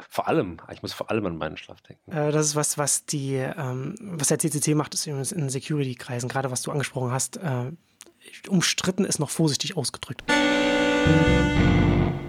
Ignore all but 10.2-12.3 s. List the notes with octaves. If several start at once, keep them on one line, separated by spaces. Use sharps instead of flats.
B3 D4 C#5
F2 D#3
C2 F3
F#1 D2 A#2 F3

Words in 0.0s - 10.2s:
Vor allem, ich muss vor allem an meinen Schlaf denken. Äh, das ist was, was die, ähm, was der CCC macht, ist in Security-Kreisen, gerade was du angesprochen hast, äh, umstritten ist noch vorsichtig ausgedrückt.